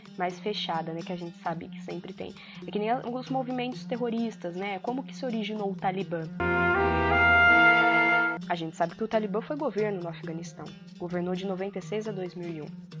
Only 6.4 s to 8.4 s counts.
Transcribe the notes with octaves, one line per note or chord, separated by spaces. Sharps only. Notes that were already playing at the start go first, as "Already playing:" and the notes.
Already playing: F2 C3 F3 A#3 F4
E2 C3 E3 A#3 G4
F5
E3 A#3 E4 A4
F5